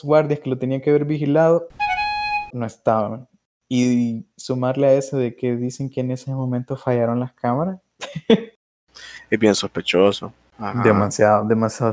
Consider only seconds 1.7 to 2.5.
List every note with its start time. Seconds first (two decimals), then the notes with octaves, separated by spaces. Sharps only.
1.80 G#5
1.88 F#5
1.96 G#5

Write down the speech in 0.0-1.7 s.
guardias que lo tenían que haber vigilado